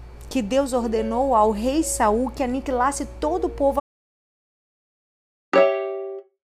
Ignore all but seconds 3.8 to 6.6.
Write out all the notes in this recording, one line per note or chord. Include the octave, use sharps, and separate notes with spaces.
G4 C#5 E5